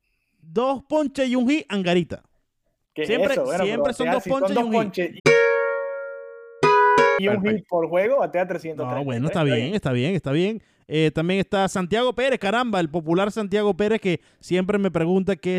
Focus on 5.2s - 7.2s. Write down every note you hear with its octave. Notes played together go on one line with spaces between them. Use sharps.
A#4 C#5
G#4 B4
A#4 C#5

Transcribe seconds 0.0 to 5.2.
dos ponches y un hit, Angarita siempre, siempre son dos ponches y un, hit.